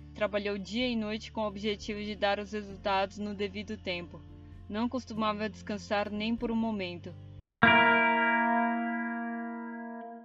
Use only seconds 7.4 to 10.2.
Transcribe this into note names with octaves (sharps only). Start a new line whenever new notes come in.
A#3 E4 A#4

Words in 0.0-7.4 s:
Trabalhou dia e noite com o objetivo de dar os resultados no devido tempo. Não costumava descansar nem por um momento.